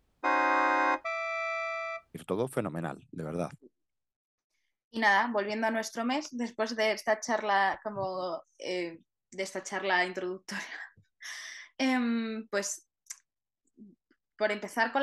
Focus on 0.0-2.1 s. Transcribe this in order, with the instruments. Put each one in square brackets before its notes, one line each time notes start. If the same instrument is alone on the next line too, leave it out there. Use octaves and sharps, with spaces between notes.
[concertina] C#4 D#4 F#4 C5 D#6
E5 D6